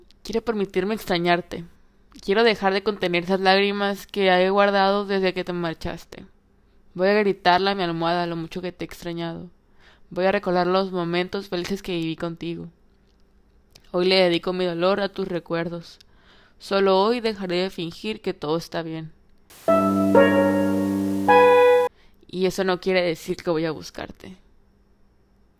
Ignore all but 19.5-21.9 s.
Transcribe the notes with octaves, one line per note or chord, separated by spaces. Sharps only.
G2 E5
A#4 C#5
B4 G#5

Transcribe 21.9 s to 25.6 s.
Y eso no quiere decir que voy a buscarte.